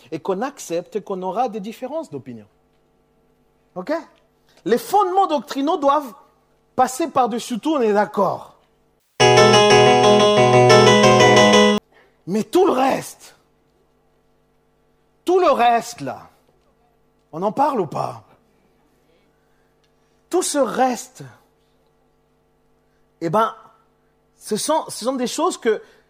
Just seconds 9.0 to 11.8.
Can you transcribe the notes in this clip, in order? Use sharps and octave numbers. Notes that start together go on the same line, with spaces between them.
B2 G#4
G#3 A4
G#3 G#4
B2 G#4
B2
G#3
G#3
B2
B2
G#3 A4
G#3 B4
B2 C5
G#2 B4
G#3 B4
G#3 B4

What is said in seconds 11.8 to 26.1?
Mais tout le reste, tout le reste là, on en parle ou pas? Tout ce reste, eh ben, ce sont, des choses que,